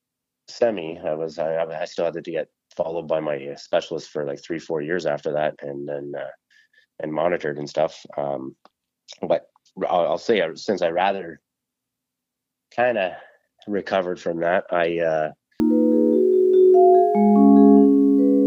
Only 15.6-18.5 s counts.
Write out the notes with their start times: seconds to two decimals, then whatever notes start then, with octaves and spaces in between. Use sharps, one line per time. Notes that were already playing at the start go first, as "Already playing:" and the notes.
Already playing: A#3 D#4 F4
15.70 B4
15.92 G#4
16.13 F#4
16.33 F#4
16.53 F#4
16.74 F5
16.94 G#4
17.15 G#3
17.36 C#4
17.56 G#4
17.77 C#4
17.97 G#3
18.18 B4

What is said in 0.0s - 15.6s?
semi, I was I, I still had to get followed by my specialist for like three four years after that, and then uh, and monitored and stuff. Um, but I'll, I'll say uh, since I rather kind of recovered from that, I uh,